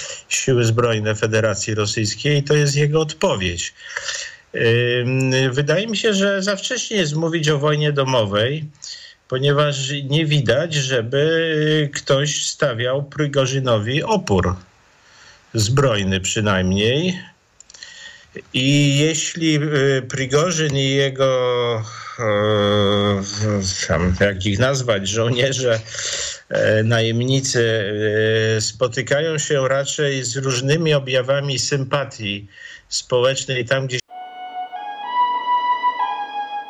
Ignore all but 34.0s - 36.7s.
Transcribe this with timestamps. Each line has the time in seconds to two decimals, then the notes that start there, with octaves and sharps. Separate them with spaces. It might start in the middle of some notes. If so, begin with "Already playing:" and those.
34.13 F#5
34.76 G#5
35.06 B5
35.37 B5
36.00 G#5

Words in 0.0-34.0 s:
siły zbrojne Federacji Rosyjskiej i to jest jego odpowiedź. Yy, Wydaje mi się, że za wcześnie jest mówić o wojnie domowej, ponieważ nie widać, żeby ktoś stawiał Prigorzynowi opór zbrojny przynajmniej. I jeśli y, Prigorzyn i jego, e, jak ich nazwać, żołnierze, e, najemnicy e, spotykają się raczej z różnymi objawami sympatii społecznej tam, gdzie